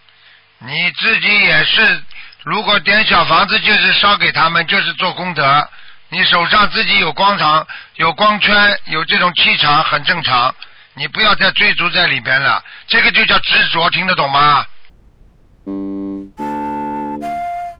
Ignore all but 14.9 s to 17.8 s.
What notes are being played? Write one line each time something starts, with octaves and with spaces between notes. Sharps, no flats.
G2
D2 A5
F5